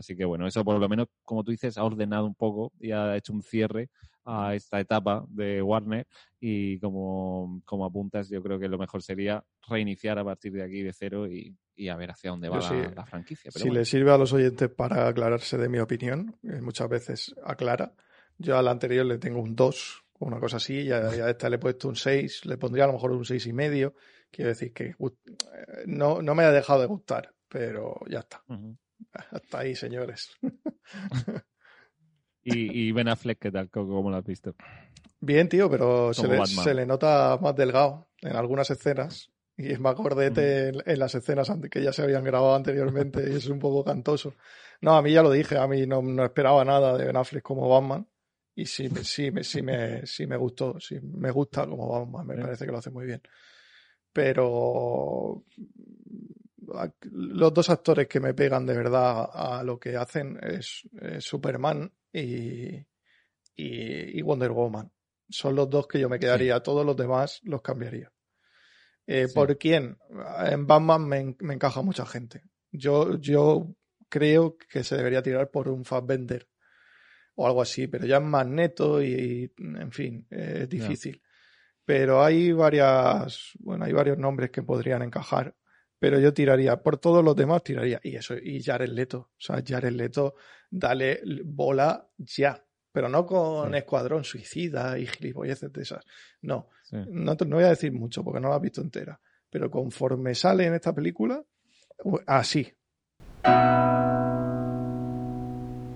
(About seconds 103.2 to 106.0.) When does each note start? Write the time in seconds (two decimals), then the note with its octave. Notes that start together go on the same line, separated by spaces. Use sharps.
103.44 B2 B3 C4 D#4 E5 F#5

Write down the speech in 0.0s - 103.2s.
Así que bueno, eso por lo menos, como tú dices, ha ordenado un poco y ha hecho un cierre a esta etapa de Warner y como, como apuntas, yo creo que lo mejor sería reiniciar a partir de aquí de cero y, a ver hacia dónde va la, franquicia. si le sirve a los oyentes para aclararse de mi opinión, muchas veces aclara, yo a la anterior le tengo un 2 una cosa así, y a, esta le he puesto un 6, le pondría a lo mejor un seis y medio, quiero decir que no, no me ha dejado de gustar, pero ya está. Hasta ahí, señores. ¿Y, y Ben Affleck qué tal? ¿Cómo, lo has visto? Bien, tío, pero se le, se le, nota más delgado en algunas escenas. Y es más gordete en, las escenas que ya se habían grabado anteriormente y es un poco cantoso. No, a mí ya lo dije, a mí no, no esperaba nada de Ben Affleck como Batman. Y sí, sí, sí, sí, me, sí me gustó, sí me gusta como Batman, me parece que lo hace muy bien. Pero los dos actores que me pegan de verdad a lo que hacen es, Superman y, y, Wonder Woman. Son los dos que yo me quedaría, todos los demás los cambiaría. Eh, ¿Por quién? En Batman me, me, encaja mucha gente. Yo, yo creo que se debería tirar por un Fassbender o algo así, pero ya es más neto y, en fin, es difícil. Pero hay varias, bueno, hay varios nombres que podrían encajar pero yo tiraría, por todos los demás tiraría, y eso, y Jared Leto, o sea, Jared Leto, dale bola ya, pero no con Escuadrón Suicida y gilipolleces de esas, no, no, no, voy a decir mucho porque no la he visto entera, pero conforme sale en esta película, así,